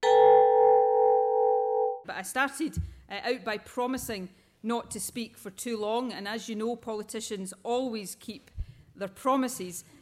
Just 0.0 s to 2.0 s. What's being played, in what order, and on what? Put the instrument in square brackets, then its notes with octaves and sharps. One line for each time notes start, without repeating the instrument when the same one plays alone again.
[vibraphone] A4 B4 G5 G#5 A#5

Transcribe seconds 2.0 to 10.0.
But I started uh, out by promising not to speak for too long, and as you know, politicians always keep their promises.